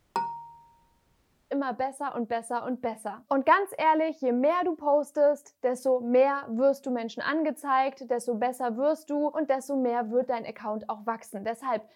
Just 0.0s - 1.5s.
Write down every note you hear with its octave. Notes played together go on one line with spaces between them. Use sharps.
A#5